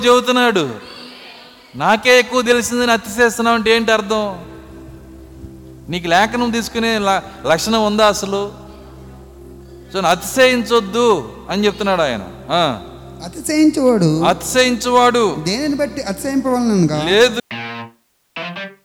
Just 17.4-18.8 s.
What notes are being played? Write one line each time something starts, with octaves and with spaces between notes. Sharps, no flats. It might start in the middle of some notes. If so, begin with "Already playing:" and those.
A#2
E3
F3
G3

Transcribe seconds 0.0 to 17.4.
చెబుతున్నాడు. నాకే ఎక్కువ తెలిసిందని అతిశయిస్తున్నావు అంటే ఏంటి అర్థం? నీకు లేఖనం తీసుకునే లక్షణం ఉందా అసలు? సో అతిశయించొద్దు అని చెప్తున్నాడు ఆయన. అతిశయించువాడు. అతిశయించువాడు. దేనిని బట్టి లేదు